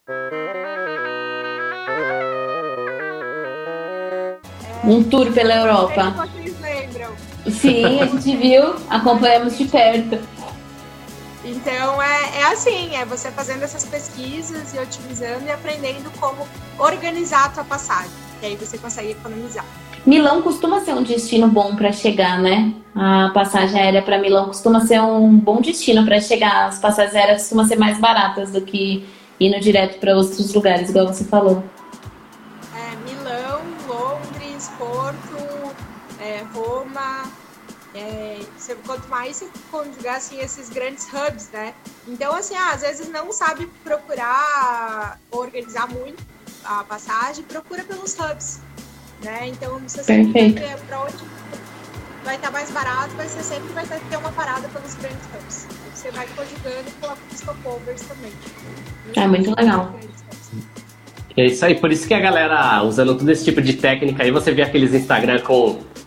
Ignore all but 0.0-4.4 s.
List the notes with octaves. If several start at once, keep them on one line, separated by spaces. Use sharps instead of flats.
C3 E4
D#3 C4
G3
F#3 C4
G3 D#4
F#3 E4
D#3 D#4
B2 E4
D#4
D#4
E4
F#4
C3 A4
D#3
C3 C5
F#5
E5
D#5
D#5
E3
D#3 D#5
C3
B2 D#5
C3 B4
D#3 G4
F#4
B2 E4
D#3
C3 D#4
D#3
E3
F#3
F#3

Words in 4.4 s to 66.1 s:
um tour pela Europa. Vocês lembram? Sim, a gente viu, acompanhamos de perto. Então é, é assim, é você fazendo essas pesquisas e otimizando e aprendendo como organizar a tua passagem. Que aí você consegue economizar. Milão costuma ser um destino bom para chegar, né? A passagem aérea para Milão costuma ser um bom destino para chegar. As passagens aéreas costumam ser mais baratas do que indo direto para outros lugares, igual você falou. Roma, é, quanto mais se conjugar assim, esses grandes hubs, né? Então, assim, ah, às vezes não sabe procurar organizar muito a passagem, procura pelos hubs, né? Então, você sempre para onde vai estar mais barato, vai ser sempre vai ter uma parada pelos grandes hubs. Você vai conjugando e coloca os stopovers também. É muito legal. É isso aí, por isso que a galera usando todo esse tipo de técnica aí, você vê aqueles Instagram com